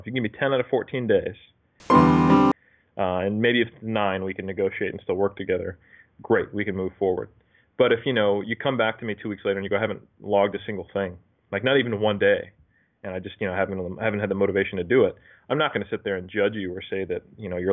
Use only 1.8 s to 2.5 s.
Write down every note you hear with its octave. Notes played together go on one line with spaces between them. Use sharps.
E2 D3 G3 B3 C6
D3 G3 C4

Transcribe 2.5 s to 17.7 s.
uh, and maybe if nine, we can negotiate and still work together. Great, we can move forward. But if you know you come back to me two weeks later and you go, I haven't logged a single thing, like not even one day, and I just you know haven't haven't had the motivation to do it, I'm not going to sit there and judge you or say that you know your